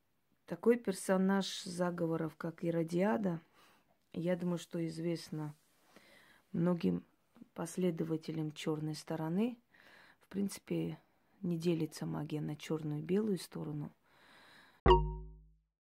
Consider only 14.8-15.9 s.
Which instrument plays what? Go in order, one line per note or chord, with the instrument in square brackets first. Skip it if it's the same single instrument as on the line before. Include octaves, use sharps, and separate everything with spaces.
[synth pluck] G#1 F#4 A#5